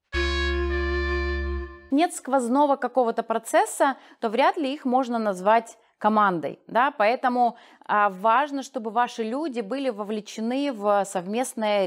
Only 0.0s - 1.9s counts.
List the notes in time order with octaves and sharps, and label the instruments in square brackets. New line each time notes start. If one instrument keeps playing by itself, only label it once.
[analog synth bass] C#2 [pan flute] F4 [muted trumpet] C#5
[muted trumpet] D5